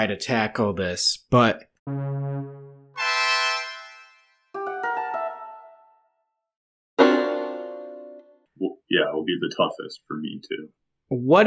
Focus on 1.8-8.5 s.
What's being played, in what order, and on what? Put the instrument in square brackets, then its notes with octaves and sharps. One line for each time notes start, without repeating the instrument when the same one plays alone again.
[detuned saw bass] C#3
[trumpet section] B4 E5 G5 A5 C6
[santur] G4
F#5
A#4
A5
E5
[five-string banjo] C4 D4 F4 F#4 A#4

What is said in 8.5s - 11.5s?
well, yeah, it will be the toughest for me too. What